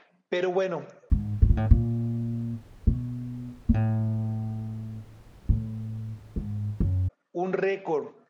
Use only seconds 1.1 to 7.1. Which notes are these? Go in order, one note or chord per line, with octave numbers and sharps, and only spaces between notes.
G#2
A2
A#2
A2
A#2
B2
A#2
A2
A2
G#2
F#2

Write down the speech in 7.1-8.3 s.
un récord